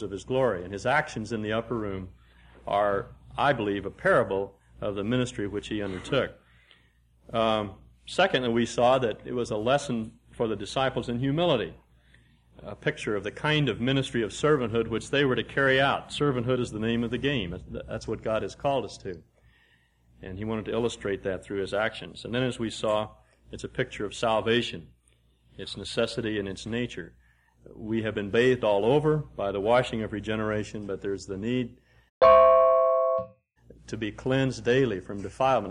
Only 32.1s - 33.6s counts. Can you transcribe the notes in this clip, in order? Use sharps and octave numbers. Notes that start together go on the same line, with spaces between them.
C5 E5 C#6